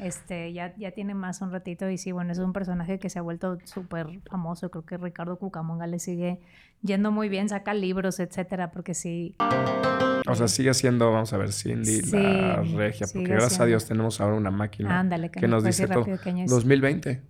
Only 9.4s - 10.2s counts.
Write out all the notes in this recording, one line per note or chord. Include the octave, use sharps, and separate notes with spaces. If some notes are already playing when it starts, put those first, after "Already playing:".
Already playing: G3 A#3 D4
C3
C3
C4
C4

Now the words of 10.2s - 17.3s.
O sea, sigue siendo, vamos a ver, Cindy la Regia, porque gracias a Dios tenemos ahora una máquina. Ándale, que nos dice todo. 2020.